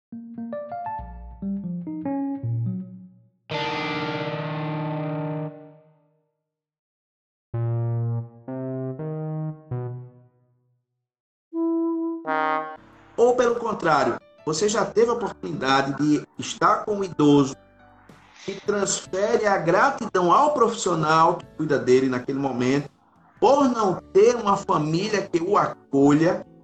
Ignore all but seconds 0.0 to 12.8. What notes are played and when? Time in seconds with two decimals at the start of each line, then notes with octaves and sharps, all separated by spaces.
0.12 A#3
0.38 A#3
0.53 D5
0.72 F5
0.86 A5
0.99 A#1
1.42 G3
1.64 F3
1.87 D#4
2.05 C#4
2.43 A#2
2.66 F#3
3.51 D#3 D4
7.54 A#2
8.48 C3
8.99 D#3
9.71 B2
11.53 E4
12.27 D#3 C#4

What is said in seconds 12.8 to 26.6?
Ou pelo contrário, você já teve a oportunidade de estar com um idoso que transfere a gratidão ao profissional que cuida dele naquele momento, por não ter uma família que o acolha.